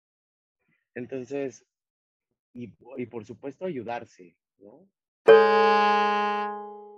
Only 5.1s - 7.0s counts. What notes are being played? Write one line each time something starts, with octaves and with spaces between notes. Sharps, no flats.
G#3 A4 C#5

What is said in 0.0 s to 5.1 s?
Entonces, y, y por supuesto ayudarse, ¿no?